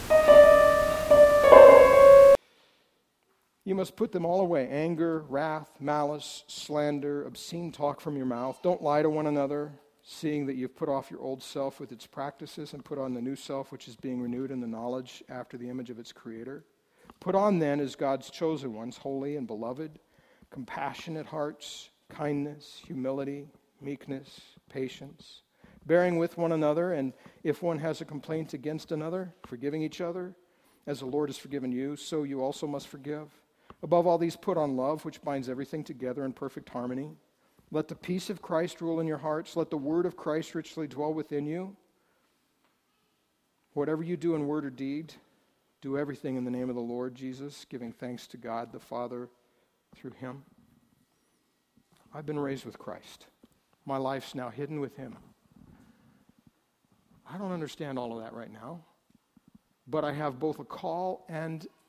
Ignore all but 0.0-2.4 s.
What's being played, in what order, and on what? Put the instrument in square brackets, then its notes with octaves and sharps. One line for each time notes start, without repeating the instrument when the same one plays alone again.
[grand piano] D#5
D5
D#5
D5
C#5
C5
C5
C#5
C#5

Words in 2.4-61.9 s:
You must put them all away anger, wrath, malice, slander, obscene talk from your mouth. Don't lie to one another, seeing that you've put off your old self with its practices and put on the new self, which is being renewed in the knowledge after the image of its creator. Put on then as God's chosen ones, holy and beloved, compassionate hearts, kindness, humility, meekness, patience, bearing with one another, and if one has a complaint against another, forgiving each other. As the Lord has forgiven you, so you also must forgive. Above all these, put on love, which binds everything together in perfect harmony. Let the peace of Christ rule in your hearts. Let the word of Christ richly dwell within you. Whatever you do in word or deed, do everything in the name of the Lord Jesus, giving thanks to God the Father through him. I've been raised with Christ. My life's now hidden with him. I don't understand all of that right now, but I have both a call and